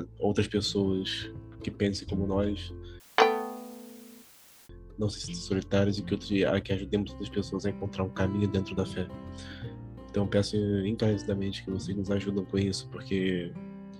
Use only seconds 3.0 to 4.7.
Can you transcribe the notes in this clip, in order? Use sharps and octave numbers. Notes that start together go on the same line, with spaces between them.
A3 B3 G5